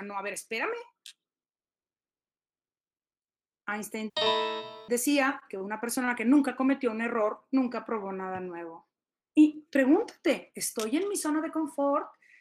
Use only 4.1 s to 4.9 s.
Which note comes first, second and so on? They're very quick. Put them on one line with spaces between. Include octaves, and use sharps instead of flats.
D#4 A3 E4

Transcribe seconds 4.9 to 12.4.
decía que una persona que nunca cometió un error nunca probó nada nuevo. Y pregúntate, ¿estoy en mi zona de confort?